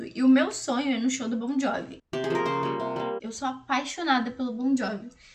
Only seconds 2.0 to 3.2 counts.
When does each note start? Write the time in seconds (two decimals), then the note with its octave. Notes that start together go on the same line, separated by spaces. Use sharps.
2.13 C3 G4
2.24 G#4
2.30 F3 A#3 A#4
2.46 C#3 C5
2.63 G3 A#3
2.80 C3
2.96 G3 A#3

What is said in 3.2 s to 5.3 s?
Eu sou apaixonada pelo Bon Jovi.